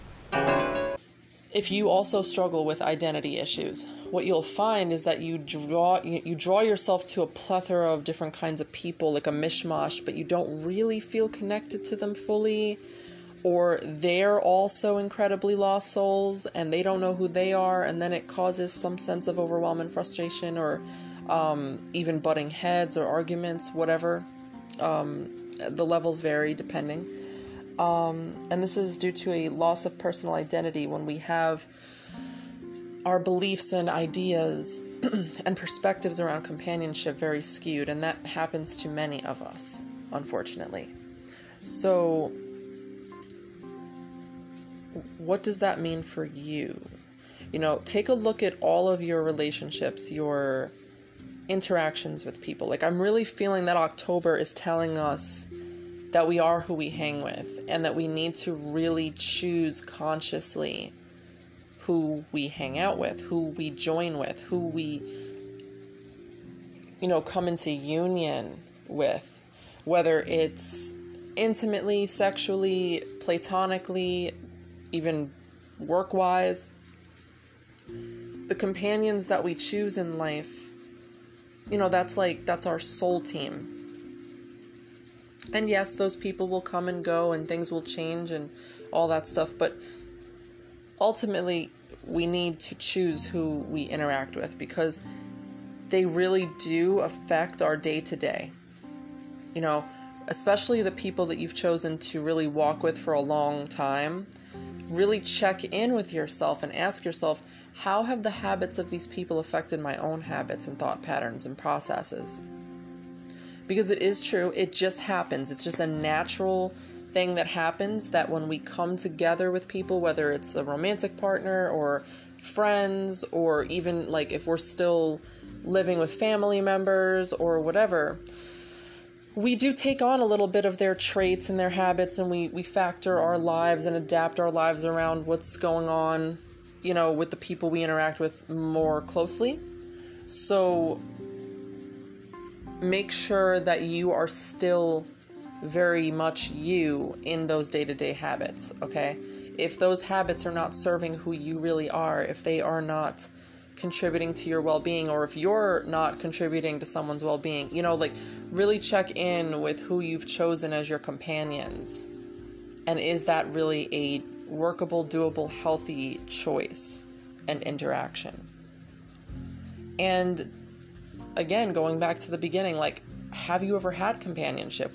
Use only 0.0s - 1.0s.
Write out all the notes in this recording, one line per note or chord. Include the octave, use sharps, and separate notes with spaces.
C#3 E3 F#4 G4 G5
A3 D4 E4 F#4 C5 C#5
B4
C#5